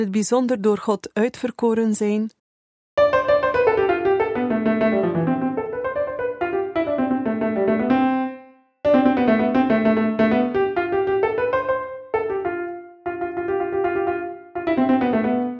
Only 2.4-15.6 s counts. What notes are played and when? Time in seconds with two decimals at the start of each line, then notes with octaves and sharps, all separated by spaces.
2.98 D5
3.13 C5
3.28 D5
3.43 C5
3.54 B4
3.67 A4
3.77 G4
3.89 F4
4.05 G4
4.20 A4
4.35 B3
4.50 A3
4.66 A3
4.81 A3
4.92 G3
5.03 F3
5.15 E3
5.27 C4
5.41 C4
5.57 A4
5.73 B4
5.84 C5
5.96 D5
6.07 C5
6.19 B4
6.41 F4
6.53 G4
6.76 E4
6.87 D4
6.98 C4
7.11 C4
7.26 A3
7.41 A3
7.56 G3
7.68 A3
7.79 B3
7.90 C4
8.85 D4
8.94 C4
9.05 C4
9.17 B3
9.28 A3
9.39 B3
9.54 C4
9.70 A3
9.85 A3
9.97 A3
10.19 A3
10.31 B3
10.55 G4
10.76 F4
10.92 G4
11.07 G4
11.23 A4
11.38 B4
11.53 C5
11.69 C5
12.14 A4
12.30 G4
12.45 F4
13.06 F4
13.21 F4
13.37 F4
13.48 G4
13.60 F4
13.72 G4
13.84 F4
13.95 G4
14.07 F4
14.55 F4
14.67 E4
14.77 C4
14.89 C4
15.01 B3
15.13 A3
15.24 B3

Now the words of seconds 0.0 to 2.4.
het bijzonder door God uitverkoren zijn,